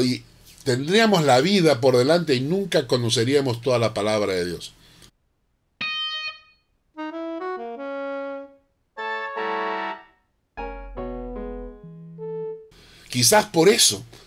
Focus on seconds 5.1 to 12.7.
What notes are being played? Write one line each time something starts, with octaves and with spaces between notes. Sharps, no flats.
D#5
D#4
E4
F#4
A#3
C#4
A3 A4 C#5 A5 A6
G3 A3 E4 F#4 A5 A#5
F1 C#4 A#4 G#5
B2 B3 C#5
G#3
E3
A4